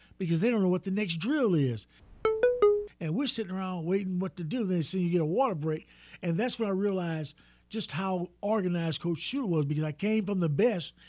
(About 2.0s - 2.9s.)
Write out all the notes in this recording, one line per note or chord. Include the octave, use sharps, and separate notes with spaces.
A4
B4
G#4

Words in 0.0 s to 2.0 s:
because they don't know what the next drill is.